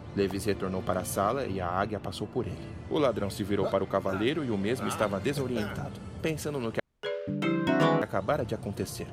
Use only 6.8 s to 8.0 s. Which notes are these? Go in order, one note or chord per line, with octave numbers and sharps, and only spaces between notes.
G#4 B4 D5
D3 G3 D4
F3 E4 G4 C5
C4 D4 F#4 E5 A#5
D#3 E3 G#3 B5 C#6 D6